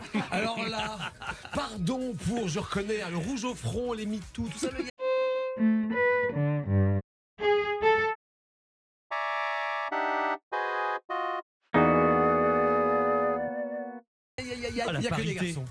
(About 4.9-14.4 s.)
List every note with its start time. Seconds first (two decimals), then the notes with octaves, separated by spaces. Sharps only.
5.01 C5
5.58 A3
5.94 B4
6.34 D3
6.67 G2
7.41 G#4
7.82 A4
9.11 D5 E5 G#5 A#5 C#6 D6
9.92 D4 D#4 G4 E5 F#5
10.52 F#4 G#4 B4 C5 D#5 G#5
11.10 F4 F#4 D#5
11.74 E2 A#3 B3 D#4 F#4 G#4 D5